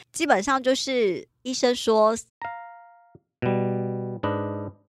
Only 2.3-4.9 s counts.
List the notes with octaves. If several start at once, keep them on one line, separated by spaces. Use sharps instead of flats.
F5 A#5
B2 G3
G#2 D4 B4 D#5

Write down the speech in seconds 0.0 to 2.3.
基本上就是医生说